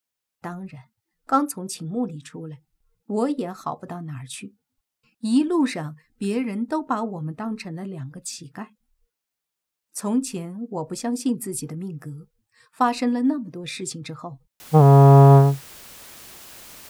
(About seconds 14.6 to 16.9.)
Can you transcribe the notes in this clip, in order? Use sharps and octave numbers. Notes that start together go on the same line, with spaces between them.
D#3
C#3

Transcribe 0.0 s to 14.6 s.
当然，刚从秦墓里出来，我也好不到哪儿去。一路上，别人都把我们当成了两个乞丐。从前我不相信自己的命格，发生了那么多事情之后，